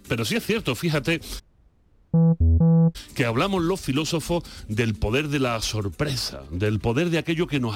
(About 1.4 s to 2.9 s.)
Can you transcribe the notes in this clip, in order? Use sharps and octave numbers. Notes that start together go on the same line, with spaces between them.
E3
E2
E3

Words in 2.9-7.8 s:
que hablamos los filósofos del poder de la sorpresa, del poder de aquello que nos